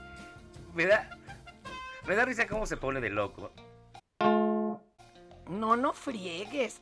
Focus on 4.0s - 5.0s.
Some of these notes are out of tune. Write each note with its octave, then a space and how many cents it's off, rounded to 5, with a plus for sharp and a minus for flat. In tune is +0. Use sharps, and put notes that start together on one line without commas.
A3 -45 F4 +20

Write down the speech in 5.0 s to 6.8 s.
No, no friegues.